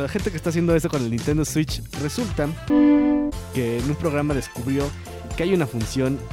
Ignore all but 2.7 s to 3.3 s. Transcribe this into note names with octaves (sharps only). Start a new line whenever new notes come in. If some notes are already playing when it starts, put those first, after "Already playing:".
Already playing: B3 D4